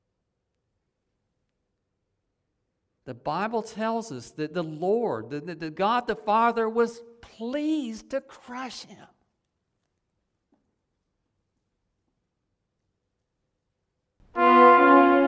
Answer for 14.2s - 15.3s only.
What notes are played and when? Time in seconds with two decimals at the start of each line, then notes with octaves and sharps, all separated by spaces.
14.37 B3 F4
14.78 C#4 F4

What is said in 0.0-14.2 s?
The Bible tells us that the Lord, the, the, God the Father, was pleased to crush him.